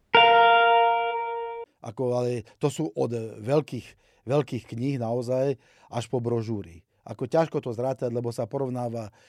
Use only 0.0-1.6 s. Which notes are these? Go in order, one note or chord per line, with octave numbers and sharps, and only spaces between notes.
A#4 F5